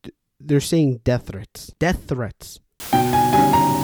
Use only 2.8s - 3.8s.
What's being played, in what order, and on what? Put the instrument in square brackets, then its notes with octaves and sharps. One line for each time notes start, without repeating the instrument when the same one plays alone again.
[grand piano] B2 G5
G#5
G3 C#4 G#5
A#5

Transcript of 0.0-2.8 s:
they're saying death threats. Death threats.